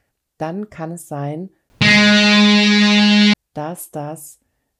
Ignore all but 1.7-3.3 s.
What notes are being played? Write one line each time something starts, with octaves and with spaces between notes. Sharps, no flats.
G#3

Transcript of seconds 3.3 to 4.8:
dass das